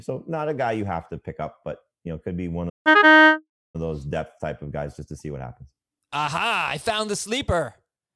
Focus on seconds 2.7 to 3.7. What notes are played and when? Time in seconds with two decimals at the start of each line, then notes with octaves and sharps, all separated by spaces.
2.87 D#4
2.95 G#4
3.03 D#4